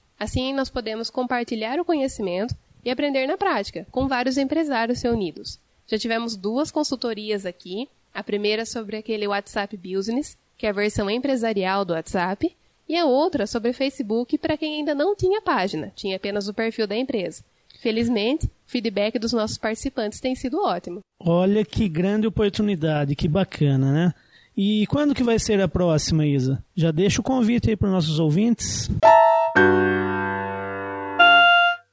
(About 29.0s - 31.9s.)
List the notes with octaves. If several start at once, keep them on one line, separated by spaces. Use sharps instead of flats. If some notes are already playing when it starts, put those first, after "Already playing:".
E5 A5 A#5
G2 F#4 G6
F5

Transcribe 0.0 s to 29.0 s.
Assim, nós podemos compartilhar o conhecimento e aprender na prática, com vários empresários reunidos. Já tivemos duas consultorias aqui. A primeira sobre aquele WhatsApp Business, que é a versão empresarial do WhatsApp, e a outra sobre Facebook para quem ainda não tinha página, tinha apenas o perfil da empresa. Felizmente, o feedback dos nossos participantes tem sido ótimo. Olha que grande oportunidade, que bacana, né? E quando que vai ser a próxima, Isa? Já deixa o convite aí para os nossos ouvintes.